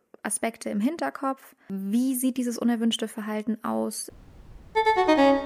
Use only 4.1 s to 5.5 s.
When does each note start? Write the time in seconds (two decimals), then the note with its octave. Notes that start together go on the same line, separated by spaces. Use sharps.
4.76 A4
4.86 A4
4.97 F#4
5.08 D#4
5.17 C#4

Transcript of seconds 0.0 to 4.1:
Aspekte im Hinterkopf. Wie sieht dieses unerwünschte Verhalten aus?